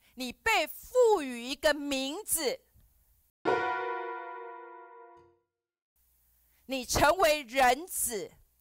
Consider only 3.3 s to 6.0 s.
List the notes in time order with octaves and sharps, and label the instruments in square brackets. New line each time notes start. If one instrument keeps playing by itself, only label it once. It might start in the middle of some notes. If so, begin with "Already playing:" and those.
[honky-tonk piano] F4 F#4 A#4 B4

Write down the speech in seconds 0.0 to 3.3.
你被赋予一个名字，